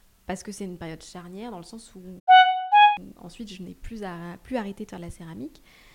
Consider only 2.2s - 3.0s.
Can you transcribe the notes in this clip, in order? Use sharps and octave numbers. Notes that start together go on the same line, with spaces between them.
F#5
G#5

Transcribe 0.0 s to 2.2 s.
parce que c'est une période charnière dans le sens où